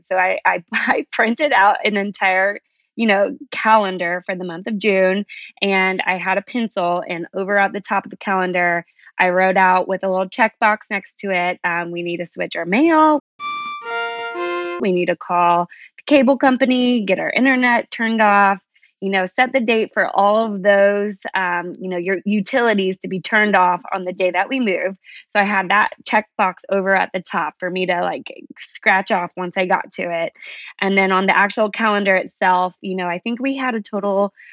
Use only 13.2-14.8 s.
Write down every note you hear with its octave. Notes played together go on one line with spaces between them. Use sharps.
D6
A#4 F5
F4 C5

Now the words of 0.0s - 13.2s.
So I, I, I printed out an entire you know calendar for the month of June, and I had a pencil, and over at the top of the calendar. I wrote out with a little checkbox next to it. Um, we need to switch our mail.